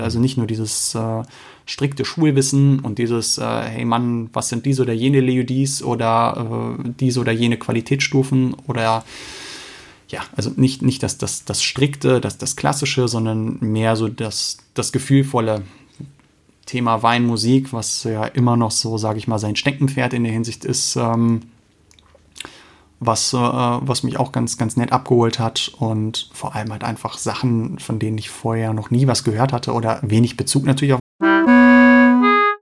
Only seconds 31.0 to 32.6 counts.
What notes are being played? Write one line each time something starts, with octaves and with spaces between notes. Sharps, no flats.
G3 E4
B3 C#5
G#4